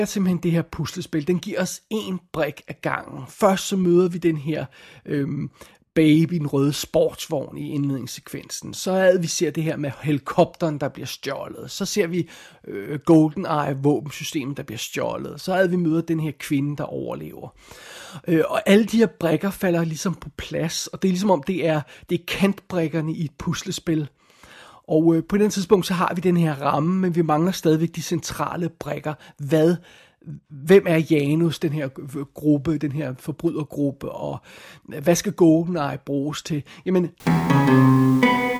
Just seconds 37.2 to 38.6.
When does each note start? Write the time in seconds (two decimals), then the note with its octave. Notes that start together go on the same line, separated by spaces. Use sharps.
37.27 E2
37.50 C#3
37.67 C3
38.23 B3